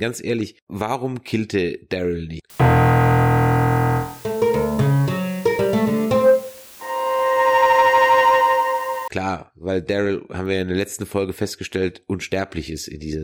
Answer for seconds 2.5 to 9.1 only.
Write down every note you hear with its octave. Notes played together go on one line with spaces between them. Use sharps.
E1
A3
A#4
D2
C#3
F#3
A#4
G3
A3
D3
C4
C5 A#5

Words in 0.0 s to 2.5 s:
Ganz ehrlich, warum killte Daryl nicht?